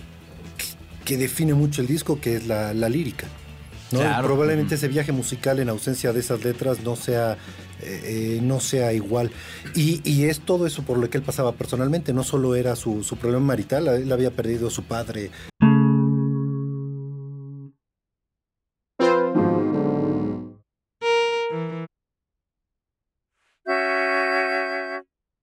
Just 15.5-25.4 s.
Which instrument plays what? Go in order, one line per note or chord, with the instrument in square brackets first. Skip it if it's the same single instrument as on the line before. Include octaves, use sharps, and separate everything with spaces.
[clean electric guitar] C#3 [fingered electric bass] A3
[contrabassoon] F3 [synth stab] C4 F4 C5 [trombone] B4
[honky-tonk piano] G#2 D#3 [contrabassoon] B2 [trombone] F3
[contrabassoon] B1 [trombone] D3
[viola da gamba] A#4
E3
[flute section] C#4 F#4 E5 G6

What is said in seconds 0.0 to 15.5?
que, que define mucho el disco, que es la, la lírica. ¿No? Claro. Probablemente ese viaje musical en ausencia de esas letras no sea, eh, eh, no sea igual. Y, y es todo eso por lo que él pasaba personalmente. No solo era su, su problema marital, él había perdido a su padre